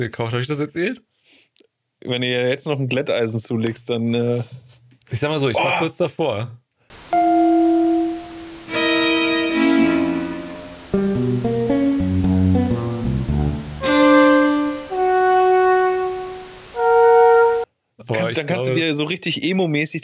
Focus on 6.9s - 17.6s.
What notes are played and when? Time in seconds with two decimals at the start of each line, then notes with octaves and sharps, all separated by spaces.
7.13 E4 F5
8.69 E4 A#4 D#5
9.51 A#3 C#4 E4
9.83 F2
10.94 G3
11.15 B2
11.44 A#3
11.70 C#4
12.00 F#2
12.24 F#2
12.55 B3
12.71 A#2
13.04 C2
13.28 D2
13.83 D4 C5
14.92 F#4
16.76 A#4 F#5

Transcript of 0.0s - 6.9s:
gekauft, habe ich das erzählt? Wenn ihr jetzt noch ein Glätteisen zulegst, dann. Äh ich sag mal so, ich war oh. kurz davor.